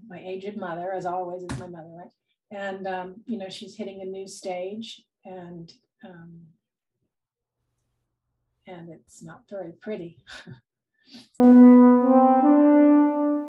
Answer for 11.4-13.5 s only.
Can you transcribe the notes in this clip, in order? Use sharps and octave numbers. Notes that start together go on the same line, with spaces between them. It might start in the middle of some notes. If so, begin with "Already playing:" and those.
Already playing: B3
C4
D4